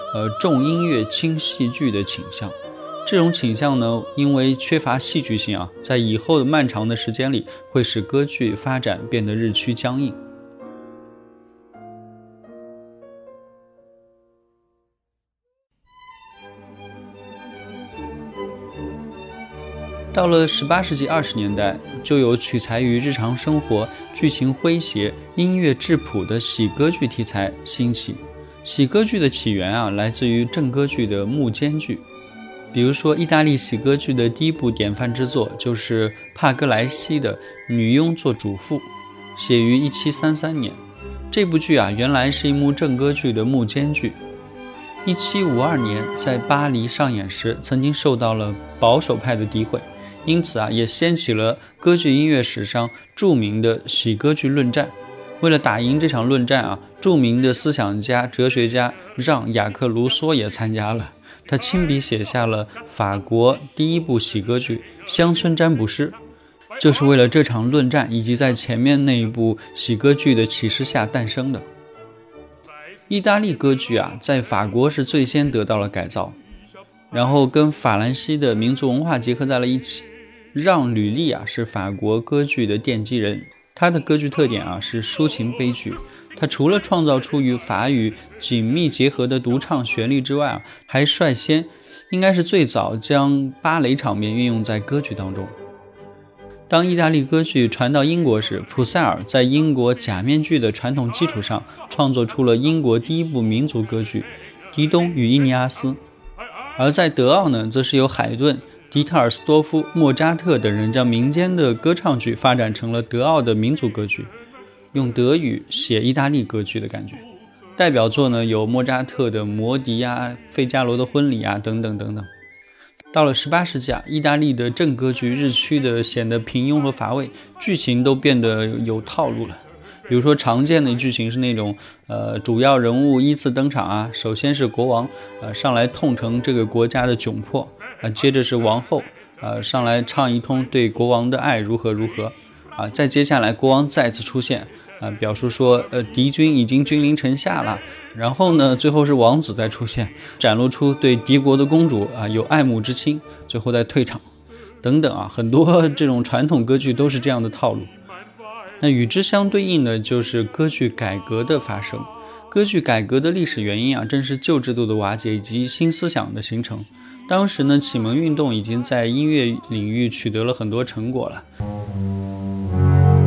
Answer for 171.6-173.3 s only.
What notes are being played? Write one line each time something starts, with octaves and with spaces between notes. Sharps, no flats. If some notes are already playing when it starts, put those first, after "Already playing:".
Already playing: G#2
G2
F#2 C#3 F#3